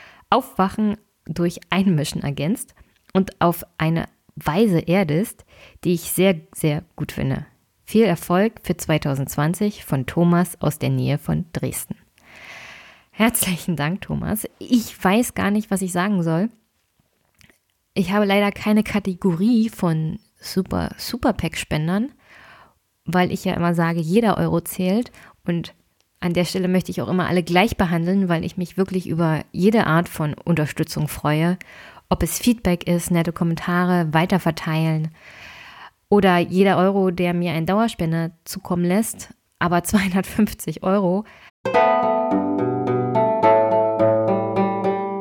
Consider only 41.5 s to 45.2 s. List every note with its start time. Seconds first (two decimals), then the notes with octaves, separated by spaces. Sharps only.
41.65 C5
41.74 A3 B3 B4
42.03 A3
42.31 G2
42.58 B2
42.87 B2
43.15 A3
43.43 A2 A3 A4
43.71 A3
43.99 A2
44.28 G3
44.56 G3
44.84 G3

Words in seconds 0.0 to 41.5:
Aufwachen durch Einmischen ergänzt und auf eine Weise erdest, die ich sehr, sehr gut finde. Viel Erfolg für 2020 von Thomas aus der Nähe von Dresden. Herzlichen Dank, Thomas. Ich weiß gar nicht, was ich sagen soll. Ich habe leider keine Kategorie von Super Super Pack Spendern, weil ich ja immer sage, jeder Euro zählt und an der Stelle möchte ich auch immer alle gleich behandeln, weil ich mich wirklich über jede Art von Unterstützung freue. Ob es Feedback ist, nette Kommentare, weiterverteilen oder jeder Euro, der mir ein Dauerspender zukommen lässt, aber 250 Euro